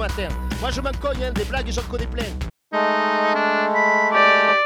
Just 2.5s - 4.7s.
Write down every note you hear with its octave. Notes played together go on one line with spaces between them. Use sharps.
G#3 A3 D#4
D4
B5
G4 D5